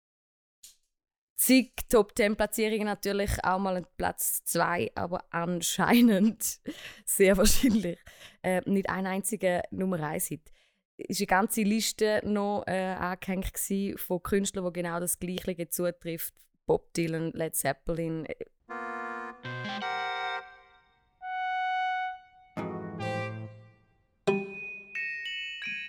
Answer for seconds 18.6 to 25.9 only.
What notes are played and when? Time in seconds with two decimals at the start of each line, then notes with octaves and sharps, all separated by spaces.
18.69 A#3 B3 F4
19.45 B2 C5
19.64 G#3 G5
19.82 G4 A#4 C5 F#5
21.23 F#5
22.57 F2 G#2 E3 F#4
23.00 A2 G4 C5
24.28 G3 D#7
24.95 A#6 C#7 E7
25.26 F#7
25.62 G#6 D7 D#7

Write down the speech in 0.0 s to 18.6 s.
Zig Top 10 Platzierungen natürlich auch mal ein Platz 2, aber anscheinend sehr wahrscheinlich äh, nicht ein einziger Nummer 1 Hit. Es war eine ganze Liste noch äh, angehängt von Künstlern, die genau das Gleiche zutrifft. Bob Dylan, Led Zeppelin, äh,